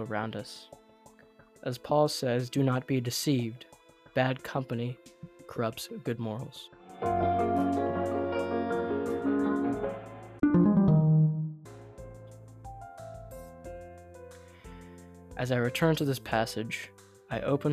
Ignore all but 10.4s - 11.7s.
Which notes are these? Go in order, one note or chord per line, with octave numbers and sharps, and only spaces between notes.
D4
F3
G#3
G3
D#3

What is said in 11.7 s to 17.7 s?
As I return to this passage, I open